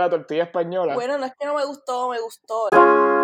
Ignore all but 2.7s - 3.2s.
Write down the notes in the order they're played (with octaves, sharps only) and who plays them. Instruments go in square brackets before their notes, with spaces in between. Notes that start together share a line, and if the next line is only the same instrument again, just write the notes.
[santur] G#3 C#4 F4 G#5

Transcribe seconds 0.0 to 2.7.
la tortilla española. bueno, no es que no me gustó, me gustó.